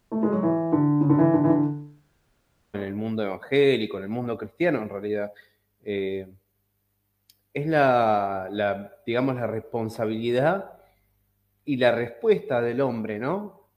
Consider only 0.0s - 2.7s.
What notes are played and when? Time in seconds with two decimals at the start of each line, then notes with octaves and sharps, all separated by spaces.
0.12 A3
0.23 G#3
0.32 F#3
0.43 E3
0.72 D3
1.01 C#3
1.09 D3
1.19 E3
1.34 D3
1.44 E3
1.48 D3